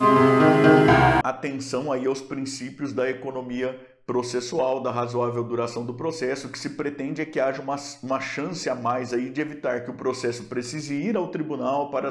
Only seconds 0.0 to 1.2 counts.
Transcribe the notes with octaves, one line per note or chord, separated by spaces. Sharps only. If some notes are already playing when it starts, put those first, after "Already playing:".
Already playing: C3 G#3 C6 D#6
C3
D#3
D#3
C2